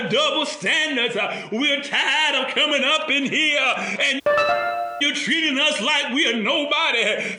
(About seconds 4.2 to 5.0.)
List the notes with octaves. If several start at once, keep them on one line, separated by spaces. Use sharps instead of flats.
D5
E6
F5